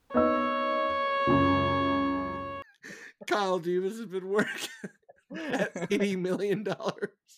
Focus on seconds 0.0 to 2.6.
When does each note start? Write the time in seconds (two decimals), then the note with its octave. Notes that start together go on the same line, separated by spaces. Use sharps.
0.14 B3 D#4 C#5 E6
1.27 C#2 F#2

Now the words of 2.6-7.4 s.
Kyle Dubas has been working at eighty million dollars.